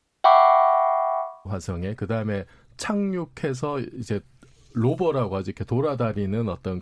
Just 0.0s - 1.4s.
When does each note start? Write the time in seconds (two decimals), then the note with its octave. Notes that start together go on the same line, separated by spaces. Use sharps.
0.24 E5 F#5 G5 B5 C#6 D6